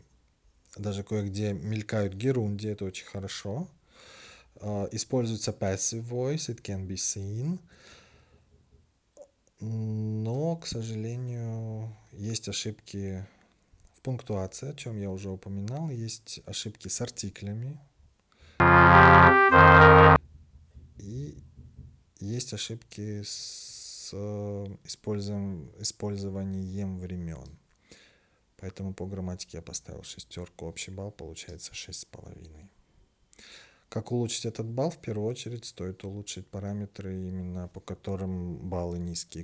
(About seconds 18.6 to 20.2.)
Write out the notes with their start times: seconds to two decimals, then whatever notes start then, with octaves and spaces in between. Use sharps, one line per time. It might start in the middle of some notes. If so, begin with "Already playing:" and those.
Already playing: F2 C#3 F3 F4
18.93 G4
19.22 G4
19.51 F2 D#3 C5
19.80 A#4